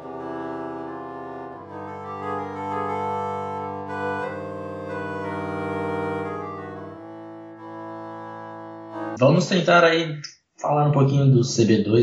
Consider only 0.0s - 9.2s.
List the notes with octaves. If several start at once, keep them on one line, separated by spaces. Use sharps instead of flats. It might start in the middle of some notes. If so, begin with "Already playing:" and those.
Already playing: E2 C3 E3
E4
F4
G2 D3 E4
D#4
A4
G4
G#4
A#4
A4
G#4
A4
B4
G2 D#3 C5
B4
A#4
G#4
G4
F#4
E4
A2 E3
E4
D#4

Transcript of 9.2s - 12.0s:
vamos tentar aí falar um pouquinho do CB2,